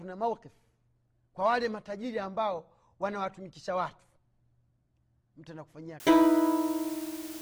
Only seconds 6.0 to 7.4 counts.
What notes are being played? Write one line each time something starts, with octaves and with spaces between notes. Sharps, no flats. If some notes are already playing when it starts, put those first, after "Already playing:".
D#4 E4 B4